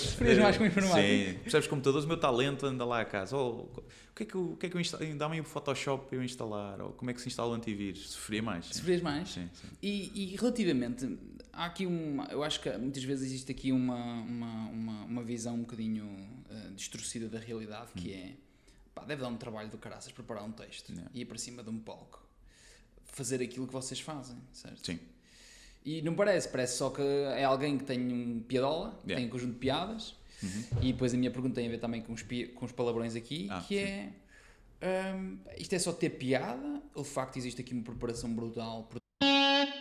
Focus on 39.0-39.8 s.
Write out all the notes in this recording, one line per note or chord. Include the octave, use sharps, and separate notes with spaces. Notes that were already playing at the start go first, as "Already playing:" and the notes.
C#4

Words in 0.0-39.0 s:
Sofrias mais como eh, informático. Sim, percebes computadores, o meu talento anda lá a casa. Oh, o que é que eu, o que é que eu instalo? Dá-me o Photoshop para eu instalar. Ou como é que se instala o antivírus? Sofria mais. Sofrias mais? Sim, sim. E, e relativamente, há aqui uma. Eu acho que muitas vezes existe aqui uma, uma, uma, uma visão um bocadinho eh, distorcida da realidade que é. Pá, deve dar um trabalho do caraças preparar um texto Yeah. e ir para cima de um palco. Fazer aquilo que vocês fazem, certo? Sim. E não parece, parece só que é alguém que tem um piadola, Yeah. tem um conjunto de piadas, Uhum. e depois a minha pergunta tem a ver também com os, com os palavrões aqui, Ah, que é hum, isto é só ter piada, ou de facto existe aqui uma preparação brutal por